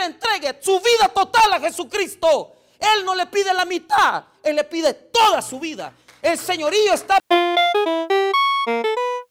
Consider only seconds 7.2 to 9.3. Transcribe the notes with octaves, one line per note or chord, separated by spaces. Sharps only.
F4
F5
G#4
E4
G4
C#6
A#3
A4
B4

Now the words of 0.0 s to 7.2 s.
entregue su vida total a Jesucristo. Él no le pide la mitad, Él le pide toda su vida. El señorío está